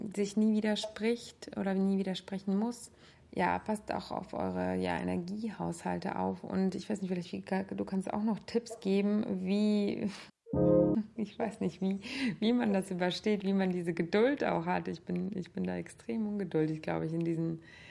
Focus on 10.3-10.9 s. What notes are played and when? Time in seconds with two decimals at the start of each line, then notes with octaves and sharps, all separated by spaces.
10.46 A#4
10.53 C#2 C#3 F3 G#3 D#4 C5